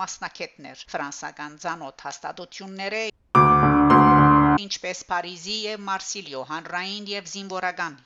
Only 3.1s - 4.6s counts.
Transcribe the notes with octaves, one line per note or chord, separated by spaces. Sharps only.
D2 D6
D3
D2 C6
D3